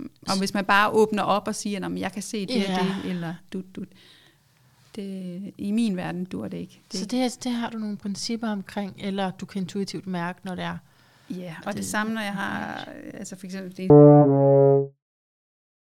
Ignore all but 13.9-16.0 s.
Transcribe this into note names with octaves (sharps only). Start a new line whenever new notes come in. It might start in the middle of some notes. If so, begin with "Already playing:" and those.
Already playing: D3
C#3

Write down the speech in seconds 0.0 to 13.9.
og hvis man bare åbner op og siger, at jeg kan se det Ja. det, eller dut, dut, det, i min verden dur det ikke. Det, Så det, det har du nogle principper omkring, eller du kan intuitivt mærke, når det er. Ja, og det, det- det samme, når jeg har, altså for eksempel, det er en